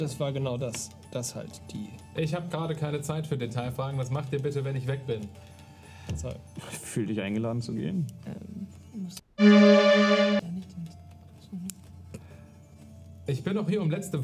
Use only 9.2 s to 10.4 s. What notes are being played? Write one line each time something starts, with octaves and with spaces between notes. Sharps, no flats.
G#3 D5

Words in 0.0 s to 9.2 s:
das war genau das. Das halt die Ich habe gerade keine Zeit für Detailfragen. Das macht ihr bitte, wenn ich weg bin. Zahl. Fühl dich eingeladen zu gehen. Ähm, Du musst